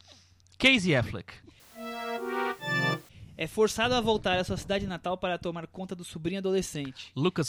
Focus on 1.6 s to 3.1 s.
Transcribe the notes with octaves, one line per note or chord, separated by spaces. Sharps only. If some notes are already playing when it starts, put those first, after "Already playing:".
A#3 E5
B3 F#4 G4 A#4
C3 D#3 F3 D5 A5 A6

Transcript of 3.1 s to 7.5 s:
é forçado a voltar à sua cidade natal para tomar conta do sobrinho adolescente, Lucas